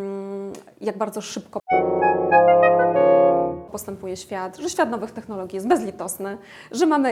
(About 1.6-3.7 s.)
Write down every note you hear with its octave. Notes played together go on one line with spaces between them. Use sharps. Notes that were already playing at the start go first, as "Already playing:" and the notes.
F2 D#3 F#3 F#5
G#5
G#2 F3 G#5
F5
D#5
B4
D#2 C#3 F3 C#5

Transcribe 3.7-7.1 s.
postępuje świat, że świat nowych technologii jest bezlitosny, że mamy